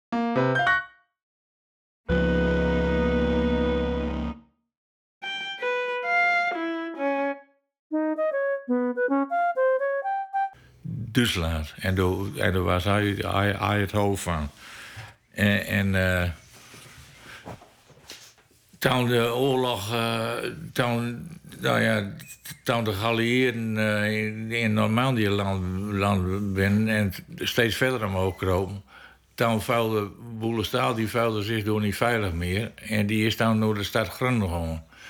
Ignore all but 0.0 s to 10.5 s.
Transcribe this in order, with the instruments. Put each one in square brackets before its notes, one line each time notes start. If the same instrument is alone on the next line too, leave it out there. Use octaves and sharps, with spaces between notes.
[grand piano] A#3
C3 B4
F5 G6
C#6 F#6 A#6
[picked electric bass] C#2 F3 [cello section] A#3 B3 D#4 [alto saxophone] B4
[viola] G5
B4
F5
E4
C#4
[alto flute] D#4
D#5
C#5
B3
B4
C#4
F5
C5
C#5
G5
G5